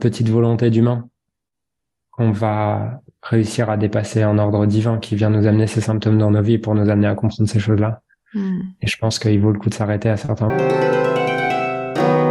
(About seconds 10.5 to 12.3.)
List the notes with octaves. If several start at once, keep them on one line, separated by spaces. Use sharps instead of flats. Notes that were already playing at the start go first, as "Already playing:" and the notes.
Already playing: C3 D#3 F#3 G4
C5
A4
B4
C5
E5
F#5
G5
F#5
E5
D#3 F#3 B3 D#5